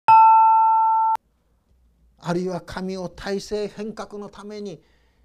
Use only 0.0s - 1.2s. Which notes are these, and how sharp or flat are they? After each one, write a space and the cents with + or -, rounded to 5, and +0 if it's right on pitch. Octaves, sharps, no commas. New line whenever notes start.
A5 +20 E6 +35